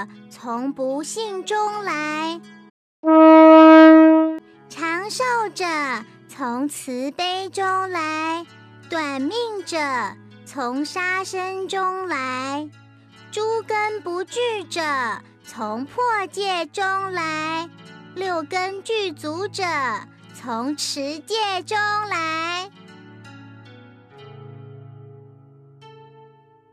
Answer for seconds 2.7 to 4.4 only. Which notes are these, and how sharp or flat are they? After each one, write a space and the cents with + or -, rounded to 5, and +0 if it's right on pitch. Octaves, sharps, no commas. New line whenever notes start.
D#4 +40